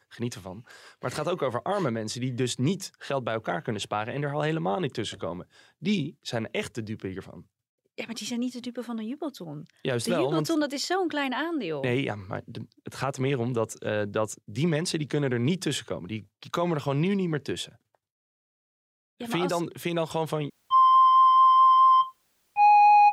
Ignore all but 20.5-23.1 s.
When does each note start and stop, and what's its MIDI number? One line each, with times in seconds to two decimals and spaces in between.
20.71 22.00 84
22.57 23.08 80